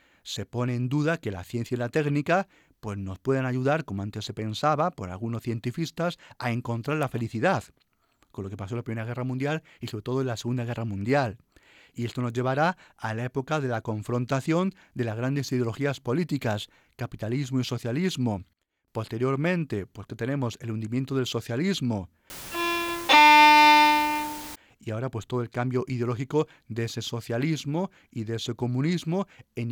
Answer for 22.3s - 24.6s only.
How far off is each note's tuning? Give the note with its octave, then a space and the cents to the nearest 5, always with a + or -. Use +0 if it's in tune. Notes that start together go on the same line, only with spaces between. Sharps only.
F4 -35
D4 +35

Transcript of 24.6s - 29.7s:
y ahora pues todo el cambio ideológico de ese socialismo y de ese comunismo en